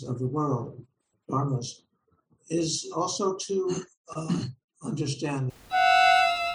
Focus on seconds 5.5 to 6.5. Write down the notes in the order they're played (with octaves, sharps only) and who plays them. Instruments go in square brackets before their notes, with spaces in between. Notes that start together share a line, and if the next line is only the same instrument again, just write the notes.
[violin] F5 E6 [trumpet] F#5